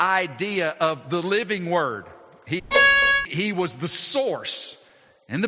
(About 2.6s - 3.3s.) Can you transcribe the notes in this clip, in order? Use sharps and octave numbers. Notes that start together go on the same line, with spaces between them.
C#5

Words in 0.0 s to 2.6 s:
idea of the living Word. He,